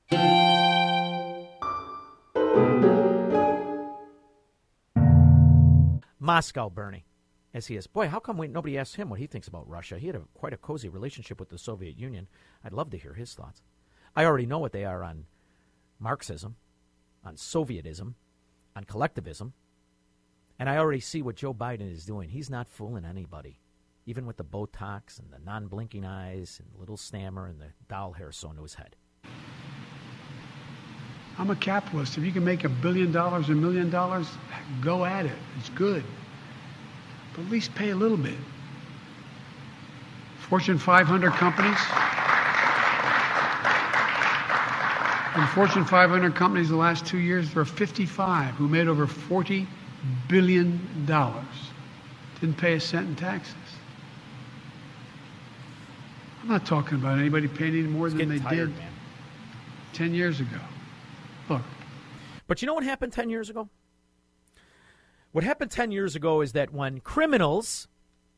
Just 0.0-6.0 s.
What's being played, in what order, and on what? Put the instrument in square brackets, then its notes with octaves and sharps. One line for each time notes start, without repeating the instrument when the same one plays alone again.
[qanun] F3 [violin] G5
[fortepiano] D6
D#4 A4 B4 C5
B2 G#3 G4
F#3 A#3 G4 G#4
D4 G#4 G#5
[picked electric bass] F2 B2 D3 A#3